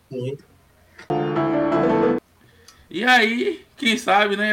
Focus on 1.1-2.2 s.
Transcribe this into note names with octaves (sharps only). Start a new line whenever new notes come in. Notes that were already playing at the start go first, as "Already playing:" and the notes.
Already playing: E1 D2 D3 F4
D2 D3 E4
D4
G1 F2 D3 E4
B3
A3
B3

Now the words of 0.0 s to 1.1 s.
Sim.